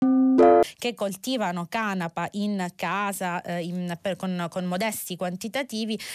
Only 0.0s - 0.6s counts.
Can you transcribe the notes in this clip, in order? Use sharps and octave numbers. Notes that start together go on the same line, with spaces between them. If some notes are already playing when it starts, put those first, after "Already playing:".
C4
F4 A4 D5 F5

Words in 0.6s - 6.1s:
che coltivano canapa in casa eh, in, per, con, con, modesti quantitativi.